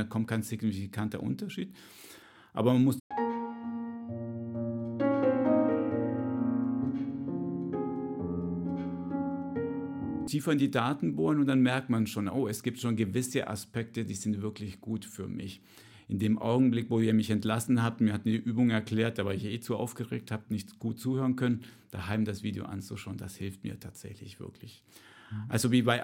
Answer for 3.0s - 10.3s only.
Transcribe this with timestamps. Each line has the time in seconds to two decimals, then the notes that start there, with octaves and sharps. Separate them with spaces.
3.11 G#5
3.17 A#3 A#4 A#5
3.63 A#3
4.09 A#2
4.54 A#2
5.00 C#4 D#4 C#5
5.22 C4 C5
5.45 A#3 D#4 D#5
5.68 A#4
5.91 A#2 A#4
6.37 A#3
6.82 C#3
7.28 F3
7.73 C4 G#4
8.19 F2
8.65 C#4
9.10 C#4
9.56 C#3 A#4
10.01 D#2